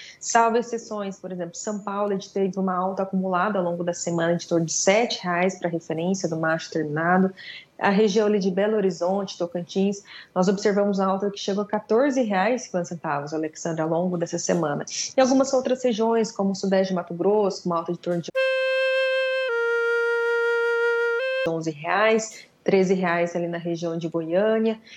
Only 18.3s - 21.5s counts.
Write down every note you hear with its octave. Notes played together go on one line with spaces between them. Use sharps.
C5
A#4
C5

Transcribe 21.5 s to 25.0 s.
R$ 11,00, 13 reais ali na região de Goiânia.